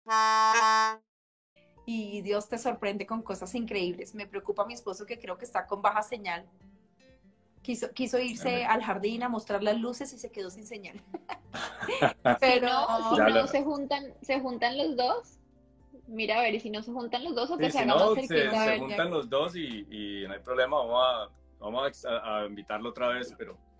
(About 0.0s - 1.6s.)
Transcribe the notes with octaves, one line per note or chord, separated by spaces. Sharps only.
A3
A#3
A3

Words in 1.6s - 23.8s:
y Dios te sorprende con cosas increíbles. Me preocupa mi esposo que creo que está con baja señal. Quiso, quiso irse al jardín a mostrar las luces y se quedó sin señal. Pero si no se juntan, se juntan los dos. Mira, a ver, y si no se juntan los dos o que sí, se si no, se, se juntan los dos y, y, no hay problema, vamos, a, vamos a, a invitarlo otra vez, pero